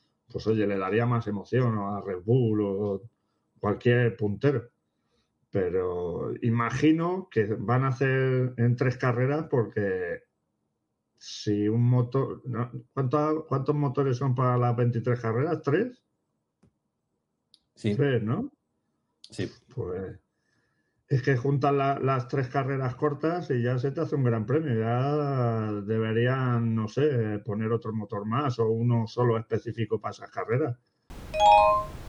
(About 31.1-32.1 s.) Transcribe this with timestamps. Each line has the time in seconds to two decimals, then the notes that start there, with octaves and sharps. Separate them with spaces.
31.34 D#5
31.40 G#5
31.46 A#5
31.52 D#5
31.58 C6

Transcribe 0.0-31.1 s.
pues oye, le daría más emoción a Red Bull o cualquier puntero. Pero imagino que van a hacer en tres carreras porque si un motor... ¿Cuántos motores son para las 23 carreras? ¿Tres? Sí. Tres, ¿no? Sí. Pues es que juntan las tres carreras cortas y ya se te hace un gran premio. Ya deberían, no sé, poner otro motor más o uno solo específico para esas carreras.